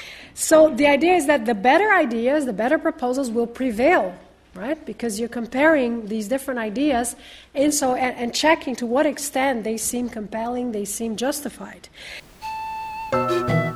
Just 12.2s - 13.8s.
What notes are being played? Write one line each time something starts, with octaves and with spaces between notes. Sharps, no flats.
A5
B2 C5 A5 E6
F4
A#2 D#3 E3 E5